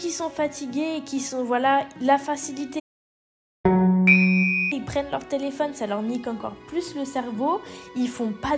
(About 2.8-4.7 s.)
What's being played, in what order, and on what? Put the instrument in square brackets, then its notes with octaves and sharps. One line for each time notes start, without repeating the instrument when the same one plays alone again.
[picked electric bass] F#3
[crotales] D7 D#7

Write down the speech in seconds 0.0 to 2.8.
qu'ils sont fatigués et qu'ils sont, voilà, la facilité,